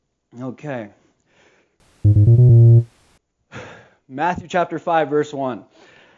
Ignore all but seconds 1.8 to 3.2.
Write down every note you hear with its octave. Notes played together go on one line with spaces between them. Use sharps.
G#2
G#2
A#2
B2
A#2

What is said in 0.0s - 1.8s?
Okay.